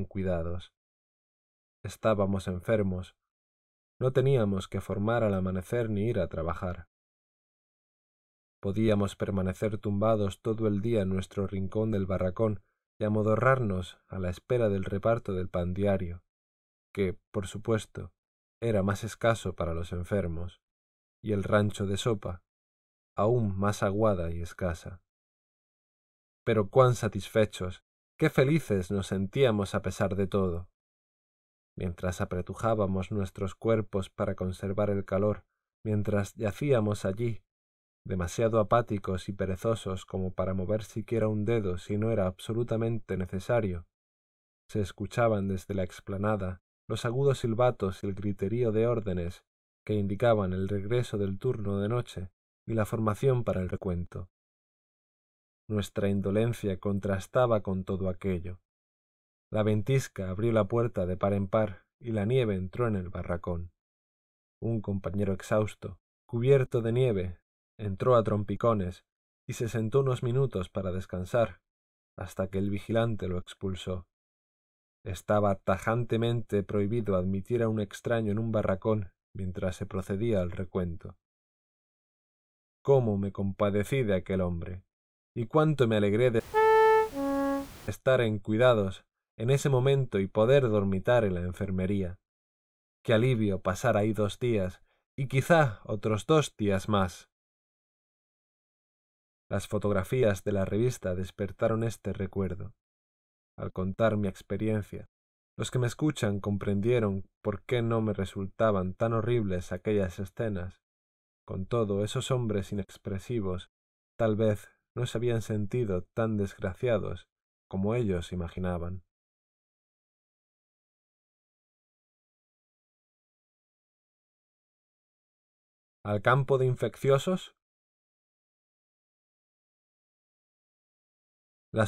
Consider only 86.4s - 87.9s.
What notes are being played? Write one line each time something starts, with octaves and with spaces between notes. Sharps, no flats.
A4
C#4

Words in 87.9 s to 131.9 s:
estar en cuidados en ese momento y poder dormitar en la enfermería. Qué alivio pasar ahí dos días, y quizá otros dos días más. Las fotografías de la revista despertaron este recuerdo. Al contar mi experiencia, los que me escuchan comprendieron por qué no me resultaban tan horribles aquellas escenas. Con todo, esos hombres inexpresivos Tal vez no se habían sentido tan desgraciados como ellos imaginaban. ¿Al campo de infecciosos? La